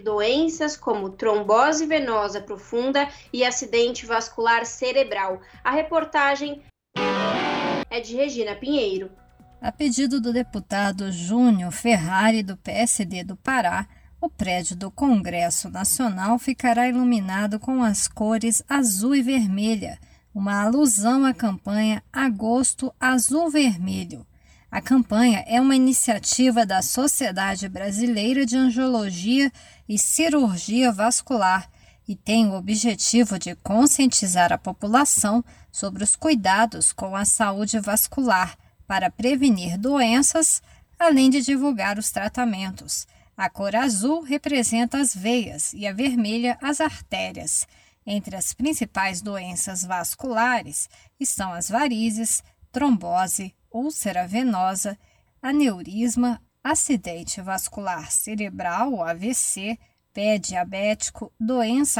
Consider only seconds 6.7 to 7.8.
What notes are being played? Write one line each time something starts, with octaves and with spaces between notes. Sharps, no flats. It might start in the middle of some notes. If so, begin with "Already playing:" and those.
G3 B3 D4 G#4 B4
D#3 A3 F#4 C5 D#5
E2 G#2 F3 D4 F#4 F#5 G5
D#3 F#3 A#3